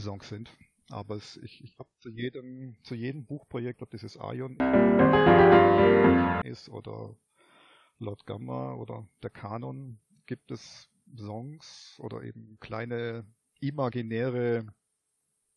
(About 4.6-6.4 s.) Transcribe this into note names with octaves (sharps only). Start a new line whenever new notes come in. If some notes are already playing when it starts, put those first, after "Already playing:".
Already playing: C2
A#2 G3
G#1 C5
G#4
G2 F3 F4
G4
G2 F4
G3 A#3
F2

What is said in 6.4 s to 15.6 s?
ist oder Lord Gamma oder der Kanon, gibt es Songs oder eben kleine imaginäre